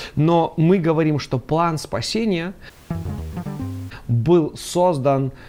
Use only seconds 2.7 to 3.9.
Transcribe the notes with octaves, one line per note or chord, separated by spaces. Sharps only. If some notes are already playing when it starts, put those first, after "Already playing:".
F#2 E3
F2 C#3 G#3
D#2
G2 F3
D3 G3
G2 C4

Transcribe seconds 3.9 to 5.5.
был создан,